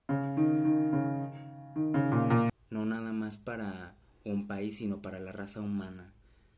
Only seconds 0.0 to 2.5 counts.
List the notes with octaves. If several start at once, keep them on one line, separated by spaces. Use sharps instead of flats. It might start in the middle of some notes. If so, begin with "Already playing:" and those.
C#3
D#3
D#3
C#3
D#3
C#3
A#2
A#2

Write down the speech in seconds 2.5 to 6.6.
No nada más para un país, sino para la raza humana.